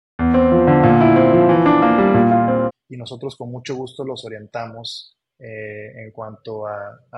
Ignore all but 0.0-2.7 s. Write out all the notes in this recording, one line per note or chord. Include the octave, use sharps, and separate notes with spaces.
E2
C4
F3
D3
A#2
E4
C4
F3
E3
D4
A#3
G3
A#2
F4
C4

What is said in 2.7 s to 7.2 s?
y nosotros con mucho gusto los orientamos eh, en cuanto a,